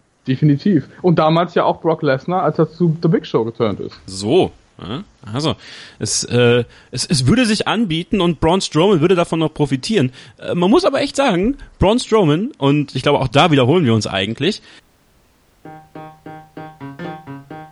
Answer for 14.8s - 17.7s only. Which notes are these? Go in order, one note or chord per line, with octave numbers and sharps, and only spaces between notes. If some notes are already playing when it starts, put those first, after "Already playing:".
D#3
D#3
D#3
D#3
C#3
F3
D#3
C#3
D#3